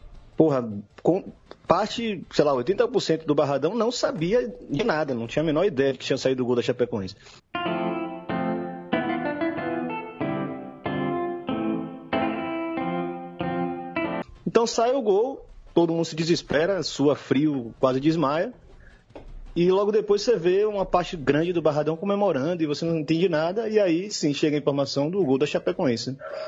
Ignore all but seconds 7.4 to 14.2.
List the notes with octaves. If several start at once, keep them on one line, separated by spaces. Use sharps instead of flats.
F4
F3 A3 C4 E4
F3 A3 C4
E3 B3 E4
F4
D4
E4
E3 B3 F4
A4
D3 G3 C4 E4
D3 G3 C4 F4
E3 A3 C4
E3 A3 C4 E4
F4
E4
F3 C4
F3 C4
E4
F3 A3 C4 D4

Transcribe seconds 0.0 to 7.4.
porra, com parte, sei lá, 80% do Barradão não sabia de nada, não tinha a menor ideia de que tinha saído o gol da Chapecoense.